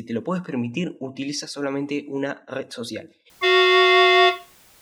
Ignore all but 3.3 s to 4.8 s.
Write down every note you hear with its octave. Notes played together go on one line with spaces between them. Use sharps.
F#4 F5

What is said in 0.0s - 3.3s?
te lo puedes permitir, utiliza solamente una red social.